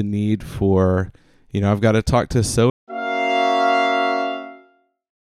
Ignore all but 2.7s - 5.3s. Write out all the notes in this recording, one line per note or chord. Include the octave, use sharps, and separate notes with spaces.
A#3 C#4 F#4 E5 F5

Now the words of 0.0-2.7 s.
need for you know I've got to talk to so